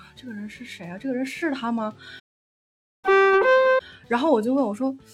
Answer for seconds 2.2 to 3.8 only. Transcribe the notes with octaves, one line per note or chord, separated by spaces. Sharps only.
G4
C5